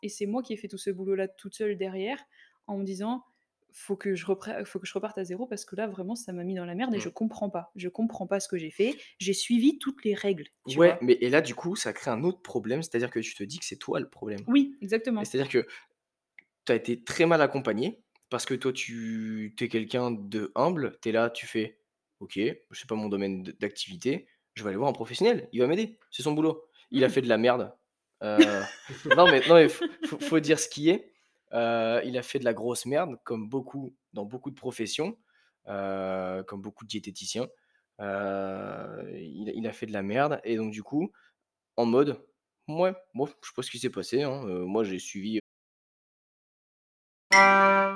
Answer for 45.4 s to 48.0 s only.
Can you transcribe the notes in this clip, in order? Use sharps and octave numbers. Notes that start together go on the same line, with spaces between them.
G3 D5 G5 B6 C7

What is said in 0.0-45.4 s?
et c'est moi qui ai fait tout ce boulot-là toute seule derrière en me disant faut que je faut que je reparte à zéro parce que là vraiment ça m'a mis dans la merde et mmh. je comprends pas. Je comprends pas ce que j'ai fait. J'ai suivi toutes les règles ouais mais et là du coup ça crée un autre problème c'est à dire que tu te dis que c'est toi le problème. Oui exactement. C'est à dire que tu as été très mal accompagné parce que toi tu es quelqu'un de humble tu es là tu fais ok je sais pas mon domaine d'activité je vais aller voir un professionnel il va m'aider c'est son boulot il a fait de la merde euh, non mais non faut dire ce qui est euh, il a fait de la grosse merde, comme beaucoup dans beaucoup de professions, euh, comme beaucoup de diététiciens. Il, a fait de la merde, et donc du coup, en mode, ouais, moi, je sais pas ce qui s'est passé. Hein, moi, j'ai suivi